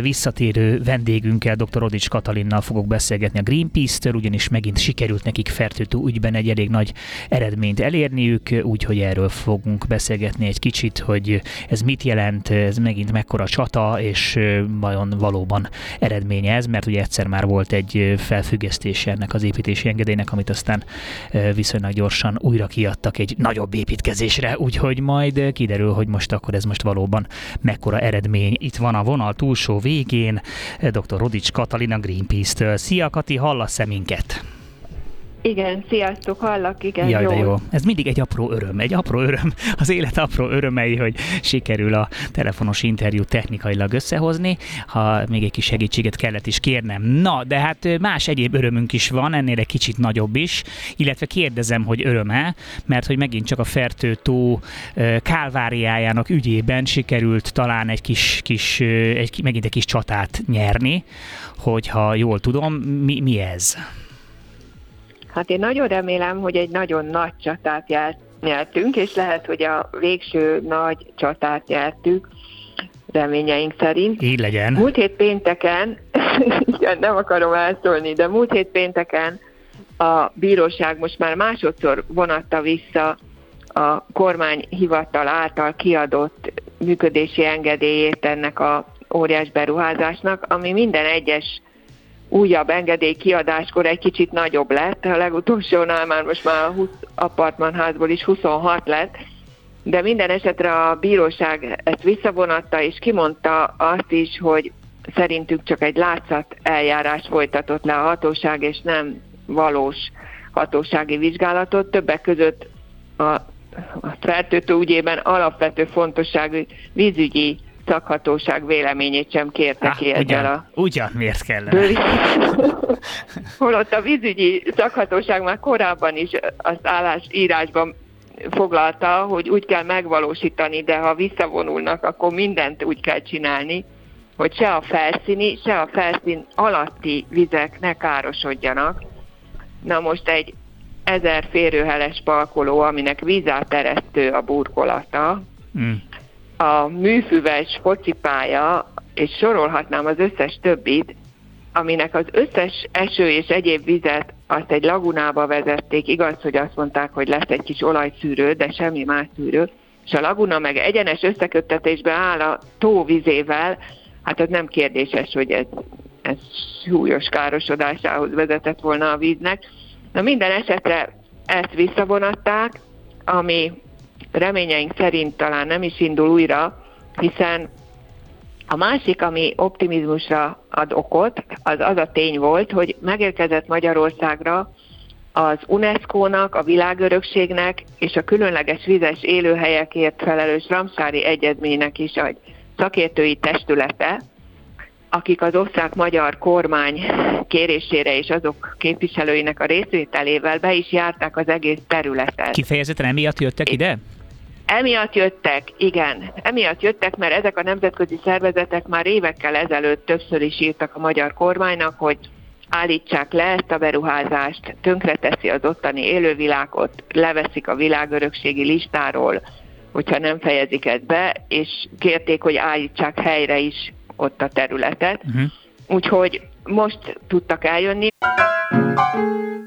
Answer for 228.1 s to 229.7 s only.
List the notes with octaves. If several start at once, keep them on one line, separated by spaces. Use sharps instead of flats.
F#5 B5 F6 G6
E5 C6 E6 F#6 G#6 D7
A#2 C#3 F3
F#5 G5 C6 D6
A3 G#4